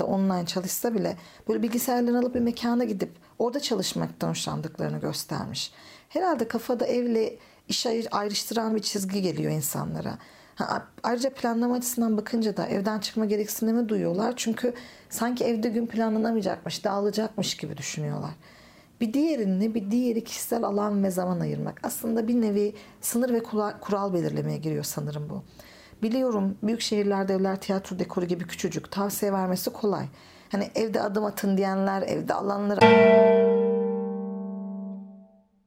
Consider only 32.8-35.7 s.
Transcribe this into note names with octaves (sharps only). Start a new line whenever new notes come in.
G3 A3 A#4 E5 A5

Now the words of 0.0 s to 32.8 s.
online çalışsa bile böyle bilgisayarlarını alıp bir mekana gidip orada çalışmaktan hoşlandıklarını göstermiş. Herhalde kafada evle iş ayrıştıran bir çizgi geliyor insanlara. Ha, ayrıca planlama açısından bakınca da evden çıkma gereksinimi duyuyorlar. Çünkü sanki evde gün planlanamayacakmış, dağılacakmış gibi düşünüyorlar. Bir diğerini, bir diğeri kişisel alan ve zaman ayırmak. Aslında bir nevi sınır ve kural belirlemeye giriyor sanırım bu. Biliyorum büyük şehirlerde evler tiyatro dekoru gibi küçücük. Tavsiye vermesi kolay. Hani evde adım atın diyenler, evde alanları